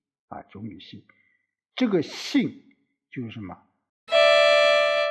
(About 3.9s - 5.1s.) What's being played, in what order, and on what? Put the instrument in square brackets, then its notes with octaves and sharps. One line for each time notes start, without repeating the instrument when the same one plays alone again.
[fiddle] D5 E5